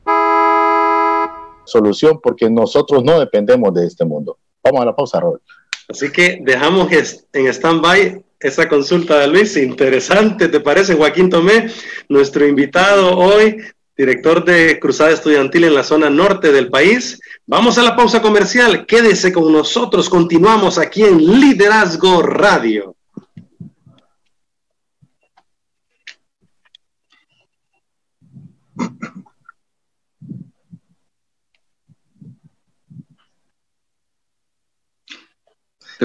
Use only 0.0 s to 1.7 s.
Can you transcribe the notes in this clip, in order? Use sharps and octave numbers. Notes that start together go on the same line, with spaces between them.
E4 G#4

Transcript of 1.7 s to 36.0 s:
solución, porque nosotros no dependemos de este mundo. Vamos a la pausa, Robert. Así que dejamos en stand-by esa consulta de Luis. Interesante, ¿te parece, Joaquín Tomé? Nuestro invitado hoy director de Cruzada Estudiantil en la zona norte del país. Vamos a la pausa comercial. Quédese con nosotros. Continuamos aquí en Liderazgo Radio. Te